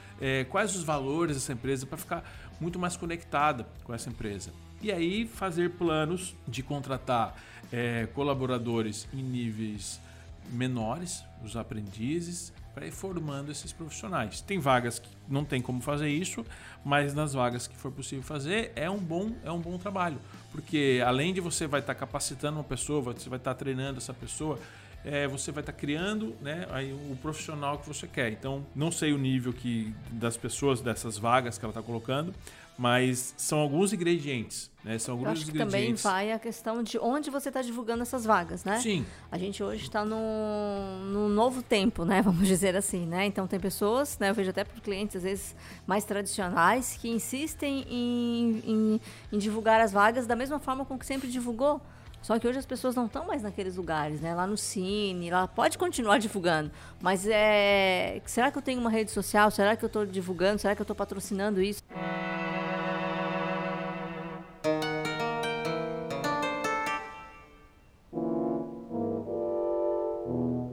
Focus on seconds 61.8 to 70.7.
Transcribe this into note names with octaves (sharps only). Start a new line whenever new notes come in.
E3 F#3
D#3
F#5
A#4
A#3
G5
E3
C#3
D4
C5
A4
G4
D3 E3 A#3 C#4 F4
G#2 E3 A#3
F4 G4 A4 B4 D5
E2 B2